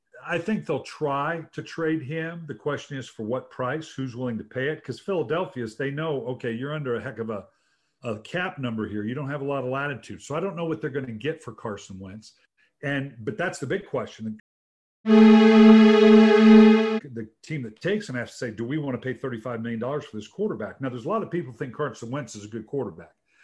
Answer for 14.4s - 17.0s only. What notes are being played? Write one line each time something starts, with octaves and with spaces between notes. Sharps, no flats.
A3 G#4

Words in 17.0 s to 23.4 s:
The, the, team that takes him has to say, do we want to pay $35 million for this quarterback? Now, there's a lot of people think Carson Wentz is a good quarterback.